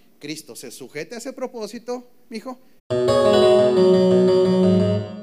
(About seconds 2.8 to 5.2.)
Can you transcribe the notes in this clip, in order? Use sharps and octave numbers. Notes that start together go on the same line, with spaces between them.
B2
B2 G#4 C#5
G#3
F#4 B4
G#3
B2
F#3
F#3
B2
F#3
F#3
G#2
G#2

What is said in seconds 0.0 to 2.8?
Cristo se sujeta a ese propósito, mijo,